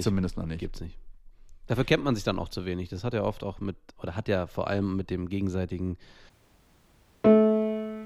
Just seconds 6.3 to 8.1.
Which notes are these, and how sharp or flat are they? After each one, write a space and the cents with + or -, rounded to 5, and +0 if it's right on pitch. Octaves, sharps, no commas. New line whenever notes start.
A3 -20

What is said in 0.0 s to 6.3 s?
zumindest noch nicht. Gibt's nicht. Dafür kennt man sich dann auch zu wenig. Das hat ja oft auch mit, oder hat ja vor allem mit dem gegenseitigen